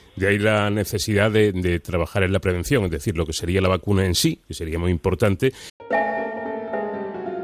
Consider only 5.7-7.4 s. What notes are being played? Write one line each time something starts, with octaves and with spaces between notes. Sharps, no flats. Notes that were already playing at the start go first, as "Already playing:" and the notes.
A#4
A3 A4 B4 E5 G#5
A#3 A#4
A#4
A3 A4
A4
G#3 G#4 B4 E5 G#5
G3 G4
F#3 F#4
F4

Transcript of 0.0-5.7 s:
De ahí la necesidad de, de, trabajar en la prevención, es decir, lo que sería la vacuna en sí, que sería muy importante,